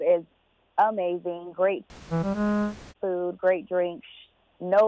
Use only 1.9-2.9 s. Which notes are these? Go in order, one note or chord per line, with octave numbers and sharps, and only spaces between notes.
E3
G3
G#3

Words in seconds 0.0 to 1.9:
is amazing. Great